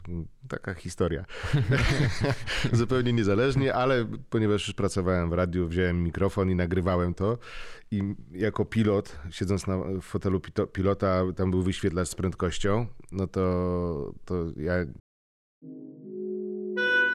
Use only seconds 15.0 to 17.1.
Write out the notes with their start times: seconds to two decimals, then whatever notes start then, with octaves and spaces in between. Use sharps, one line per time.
15.63 C#2 D#3 C4
16.03 G#3 F#4
16.77 G1 B4